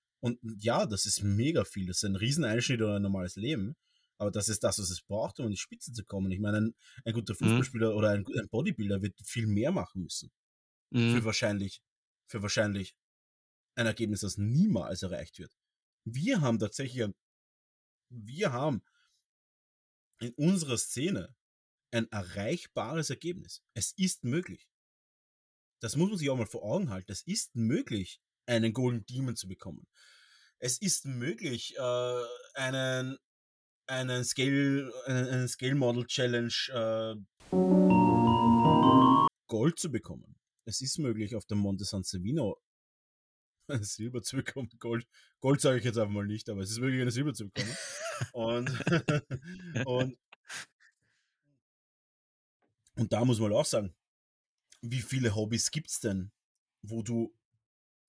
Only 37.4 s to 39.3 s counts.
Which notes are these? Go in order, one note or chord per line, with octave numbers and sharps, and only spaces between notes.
F#3
D4
A#2 A#5
A#2
A#2 B5
A#2
A#5
D#3 B5
C3 C6
C3 C#6